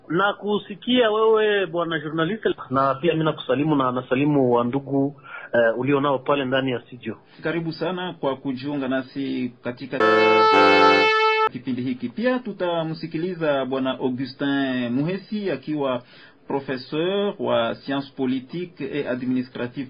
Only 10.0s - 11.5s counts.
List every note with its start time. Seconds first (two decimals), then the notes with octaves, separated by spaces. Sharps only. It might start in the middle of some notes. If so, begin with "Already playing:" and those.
Already playing: A2 F3 A4
10.52 G2 F3